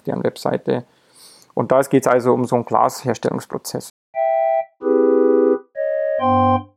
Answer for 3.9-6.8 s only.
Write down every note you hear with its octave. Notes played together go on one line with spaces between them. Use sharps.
E5 G5
C4 E4 G4 G#4 B4
C#5 D#5
G2 B3 C5 G5 C6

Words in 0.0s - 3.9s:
deren Webseite und da geht es also um so einen Glasherstellungsprozess.